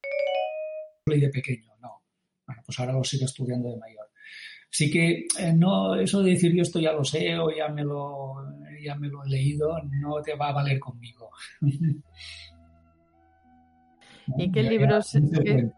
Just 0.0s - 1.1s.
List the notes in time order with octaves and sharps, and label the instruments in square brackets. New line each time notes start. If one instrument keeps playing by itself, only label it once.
[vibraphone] C#5
D5
C#5
F#5
D#5